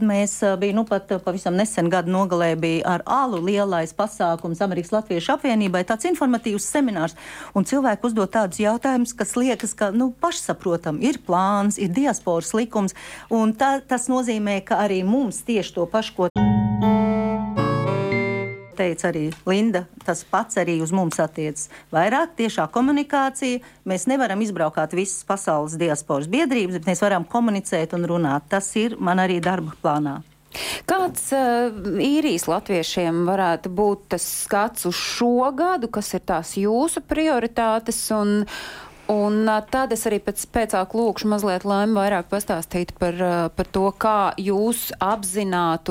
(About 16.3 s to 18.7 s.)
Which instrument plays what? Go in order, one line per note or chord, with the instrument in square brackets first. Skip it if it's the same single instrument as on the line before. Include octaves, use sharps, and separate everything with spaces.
[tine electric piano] B1 F#5 A#5 [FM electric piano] A2 G#3
[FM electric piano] G#3 A5 [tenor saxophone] A3
[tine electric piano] A#2 D3 [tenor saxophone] C#5
[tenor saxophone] G3
[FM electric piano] A#2 [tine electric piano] C7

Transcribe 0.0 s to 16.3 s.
mēs bijām, nu pat pavisam nesen gadu nogalē bija ar ALU lielais pasākums Amerikas Latviešu apvienībai, tāds informatīvs seminārs, un cilvēki uzdod tādus jautājumus, kas liekas, ka, nu, pašsaprotam, ir plāns, ir diasporas likums, un tā, tas nozīmē, ka arī mums tieši to pašu, ko